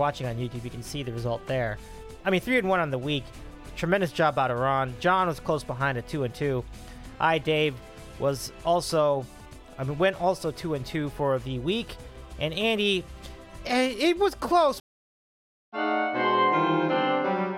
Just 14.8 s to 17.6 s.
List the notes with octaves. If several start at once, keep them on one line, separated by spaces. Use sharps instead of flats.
A3 D#4 G#4 D5 F5 F#5
B2 G#3 D4 F#4 C5 C6
D#3 E3 G3 F4 C5
D3 G3 B3 C4 D4
F#3 G3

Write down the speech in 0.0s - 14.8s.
watching on YouTube, you can see the result there. I mean, three and one on the week. Tremendous job out of Ron. John was close behind at two and two. I Dave was also I mean went also two and two for the week, and Andy eh, it was close,